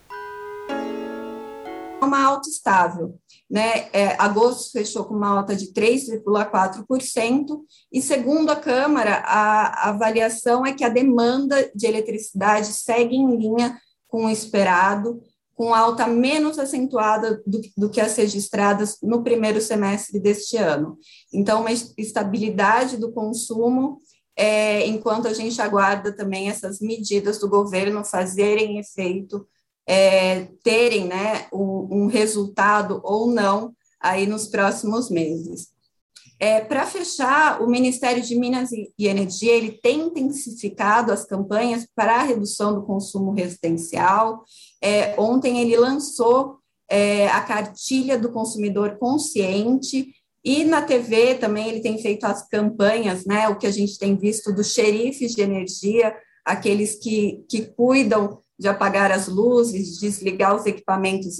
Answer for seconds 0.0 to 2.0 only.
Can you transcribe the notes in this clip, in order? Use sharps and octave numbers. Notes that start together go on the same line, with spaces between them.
G#4 B5 F#6 G6
A#3 C#4 E4 A4 D5
E4 F#4 F#5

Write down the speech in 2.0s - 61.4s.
uma alta estável. Né? É, agosto fechou com uma alta de 3,4%, e segundo a Câmara, a, a avaliação é que a demanda de eletricidade segue em linha com o esperado, com alta menos acentuada do, do, que as registradas no primeiro semestre deste ano. Então, uma estabilidade do consumo, é, enquanto a gente aguarda também essas medidas do governo fazerem efeito é, terem né, um, um, resultado ou não aí nos próximos meses. É, Para fechar, o Ministério de Minas e Energia ele tem intensificado as campanhas para a redução do consumo residencial. É, ontem ele lançou é, a cartilha do consumidor consciente e na TV também ele tem feito as campanhas, né? O que a gente tem visto dos xerifes de energia, aqueles que, que cuidam de apagar as luzes, desligar os equipamentos